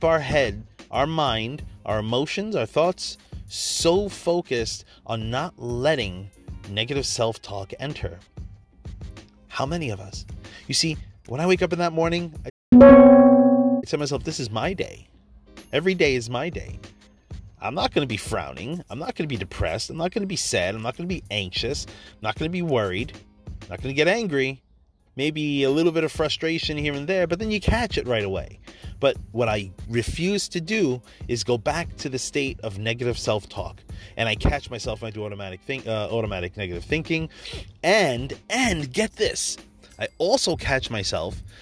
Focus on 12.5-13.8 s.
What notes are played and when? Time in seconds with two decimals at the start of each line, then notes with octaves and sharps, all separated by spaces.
12.72 B3
12.81 C#5
12.89 C4